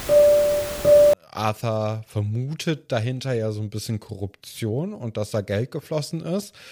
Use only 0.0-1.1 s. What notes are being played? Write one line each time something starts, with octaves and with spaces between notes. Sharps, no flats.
D5
D5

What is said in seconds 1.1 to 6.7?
Arthur vermutet dahinter ja so ein bisschen Korruption und dass da Geld geflossen ist.